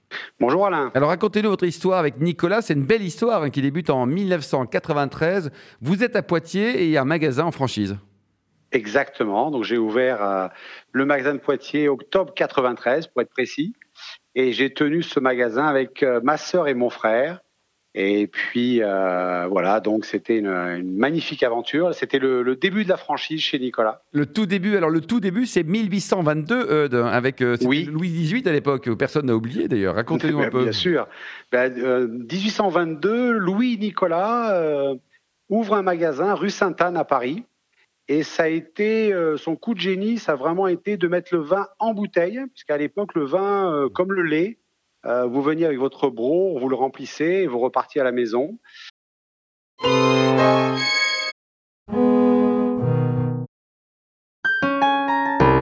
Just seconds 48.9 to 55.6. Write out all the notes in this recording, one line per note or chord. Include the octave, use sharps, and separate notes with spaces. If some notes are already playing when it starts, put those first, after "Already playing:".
C3 A4 B4 C6 D#6 F7
C5 D#5 G#5 C#6
G#6 C#7
G#3 B3
B2 D#3
G6
C#4
G#5
A#5
A5
C2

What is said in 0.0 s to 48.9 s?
Bonjour Alain. Alors racontez-nous votre histoire avec Nicolas, c'est une belle histoire hein, qui débute en 1993. Vous êtes à Poitiers et il y a un magasin en franchise. Exactement. Donc j'ai ouvert euh, le magasin de Poitiers octobre 93 pour être précis, et j'ai tenu ce magasin avec euh, ma sœur et mon frère. Et puis euh, voilà, donc c'était une, une magnifique aventure. C'était le, le début de la franchise chez Nicolas. Le tout début, alors le tout début c'est 1822 Eudes, avec Oui. Louis XVIII à l'époque, que personne n'a oublié d'ailleurs. Racontez-nous un peu. Bien sûr. Ben, euh, 1822, Louis Nicolas ouvre un magasin rue Sainte-Anne à Paris. Et ça a été euh, son coup de génie, ça a vraiment été de mettre le vin en bouteille, puisqu'à l'époque le vin, euh, comme le lait, euh, vous veniez avec votre bro, vous le remplissez, et vous repartiez à la maison.